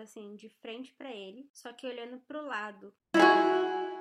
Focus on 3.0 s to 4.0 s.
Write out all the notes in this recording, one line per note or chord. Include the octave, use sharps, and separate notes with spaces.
D#4 E4 F#4 G#4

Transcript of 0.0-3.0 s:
assim, de frente para ele, só que olhando pro lado.